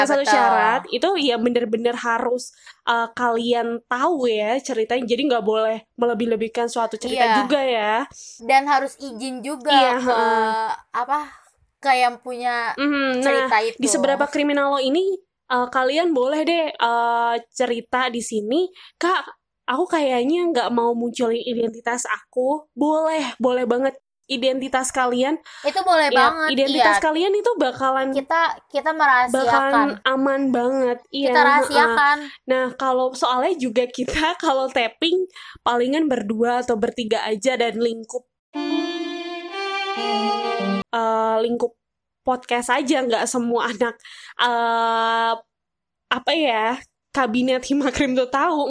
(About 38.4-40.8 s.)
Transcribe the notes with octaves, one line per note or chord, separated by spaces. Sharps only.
D4 F4
E4
G4
A#3 G#4
A3
A#3
A#3 G4
G3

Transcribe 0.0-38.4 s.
dengan satu betul. syarat itu ya bener-bener harus uh, kalian tahu ya ceritanya. Jadi nggak boleh melebih-lebihkan suatu cerita Iya. juga ya. dan harus izin juga Iya, ke apa ke yang punya nah, cerita itu di seberapa kriminal lo ini uh, kalian boleh deh uh, cerita di sini, kak. Aku kayaknya nggak mau munculin identitas aku. Boleh, boleh banget identitas kalian. itu boleh Ya, banget identitas iya kalian itu bakalan kita kita merahasiakan bakalan aman banget. Iya. kita rahasiakan Nah, kalau soalnya juga kita kalau tapping palingan berdua atau bertiga aja dan lingkup